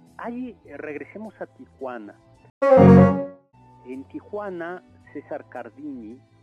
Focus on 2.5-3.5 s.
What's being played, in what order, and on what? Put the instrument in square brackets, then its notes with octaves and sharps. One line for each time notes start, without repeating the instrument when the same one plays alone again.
[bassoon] C#4
C4
[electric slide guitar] F#2 C#3 F#3 [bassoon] A#3
[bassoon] A#3
C#4